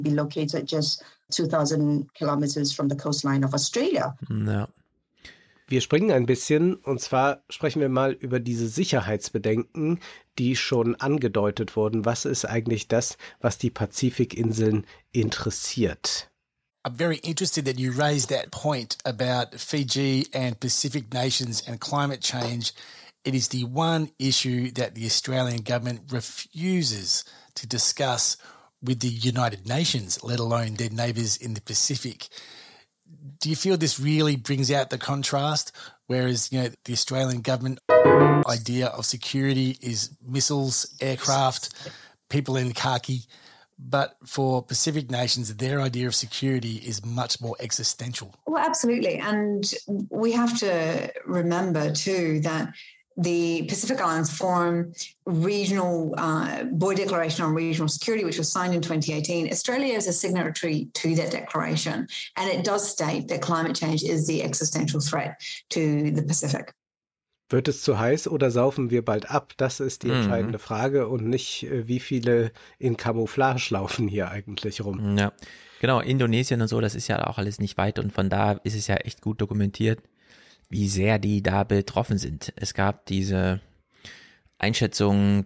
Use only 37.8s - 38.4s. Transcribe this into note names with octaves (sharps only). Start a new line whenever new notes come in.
B4 D#5
D3 F3 G#4 B4
D4 F4